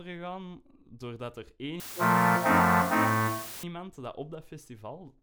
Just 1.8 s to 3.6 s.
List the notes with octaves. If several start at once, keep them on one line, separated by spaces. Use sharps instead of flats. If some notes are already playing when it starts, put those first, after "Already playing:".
A#2 F3 A3
F#2 F3 A3 C4 D#4
A2 A3 C4 D#4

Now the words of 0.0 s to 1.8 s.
gegaan doordat er één